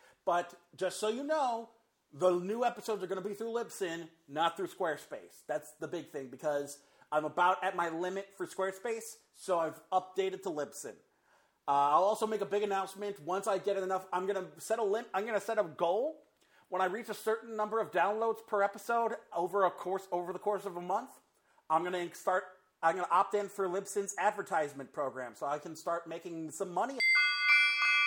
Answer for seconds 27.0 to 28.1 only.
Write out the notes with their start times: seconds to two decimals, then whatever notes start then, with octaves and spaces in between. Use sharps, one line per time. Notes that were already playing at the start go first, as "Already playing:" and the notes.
Already playing: C7
27.15 D6 F#6
27.49 D6 F#6 D7
27.82 D6 F#6